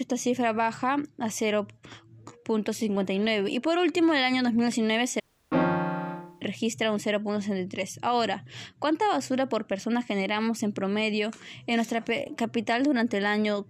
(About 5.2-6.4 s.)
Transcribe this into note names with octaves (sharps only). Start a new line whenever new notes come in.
D#3 F3 C#4 D#4